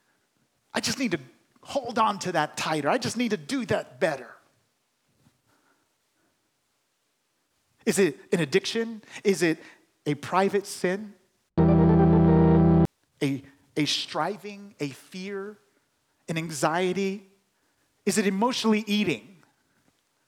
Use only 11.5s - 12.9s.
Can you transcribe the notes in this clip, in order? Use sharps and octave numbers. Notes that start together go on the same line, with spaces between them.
E2 E3 G3 A#4
D5
A#4
A4
G4
A4
A#4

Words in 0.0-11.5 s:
I just need to hold on to that tighter. I just need to do that better. Is it an addiction? Is it a private sin?